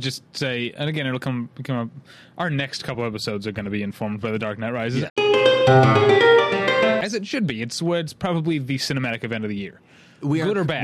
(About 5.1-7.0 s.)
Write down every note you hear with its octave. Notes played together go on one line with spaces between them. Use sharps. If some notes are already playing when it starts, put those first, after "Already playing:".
G#4
C5
C5
C3
A2
G#4
G4
A#4
D5
G3
C5
A3